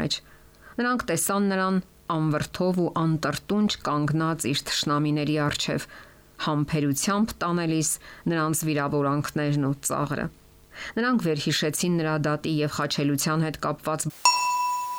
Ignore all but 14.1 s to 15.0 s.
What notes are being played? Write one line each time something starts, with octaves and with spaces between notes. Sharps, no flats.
B5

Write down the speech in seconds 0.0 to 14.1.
մեջ։ Նրանք տեսան նրան անվրթով ու անտրտունջ կանգնած իր թշնամիների առջև, համբերությամբ տանելիս նրանց վիրավորանքներն ու ծաղրը։ Նրանք վերհիշեցին նրա դատի եւ խաչելության հետ կապված